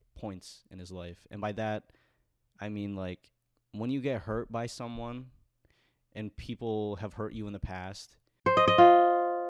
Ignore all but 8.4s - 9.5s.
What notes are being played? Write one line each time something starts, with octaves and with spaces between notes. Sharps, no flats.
C5
D#5
D#5
F4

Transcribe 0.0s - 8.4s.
points in his life. And by that I mean like when you get hurt by someone and people have hurt you in the past,